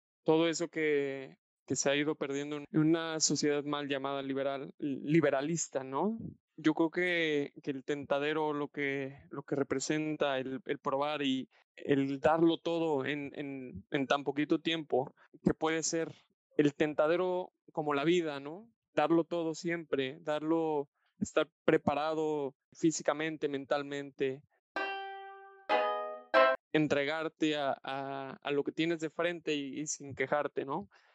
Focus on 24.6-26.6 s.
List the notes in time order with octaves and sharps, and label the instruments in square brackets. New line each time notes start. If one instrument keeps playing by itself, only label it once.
[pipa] G4
B3 G#4 D#5
C4 C5 E5 G5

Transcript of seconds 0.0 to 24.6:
todo eso que, que se ha ido perdiendo en una sociedad mal llamada liberal, liberalista, ¿no? Yo creo que, que el tentadero, lo que, lo que representa, el, probar y el darlo todo en, en, en tan poquito tiempo, que puede ser el tentadero como la vida, ¿no? Darlo todo siempre, darlo, estar preparado físicamente, mentalmente,